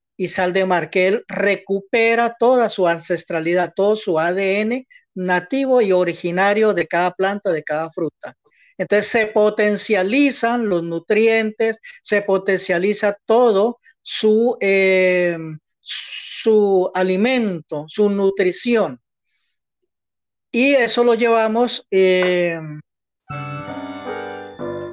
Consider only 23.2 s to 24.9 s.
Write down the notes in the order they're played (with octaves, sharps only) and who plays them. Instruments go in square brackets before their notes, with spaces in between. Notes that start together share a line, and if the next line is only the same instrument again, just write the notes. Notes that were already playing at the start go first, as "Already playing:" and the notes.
[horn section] G2 D4 F#5 [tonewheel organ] C#3 [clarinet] E6
[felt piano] C3 D#5 [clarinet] C#4 [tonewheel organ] A6
[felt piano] B3 G#4 A#4 [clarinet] G5
[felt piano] G1 B3 D5 [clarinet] F4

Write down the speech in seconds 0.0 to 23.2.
y sal de mar, que él recupera toda su ancestralidad, todo su ADN nativo y originario de cada planta, de cada fruta. Entonces se potencializan los nutrientes, se potencializa todo su, eh, su alimento, su nutrición. Y eso lo llevamos eh,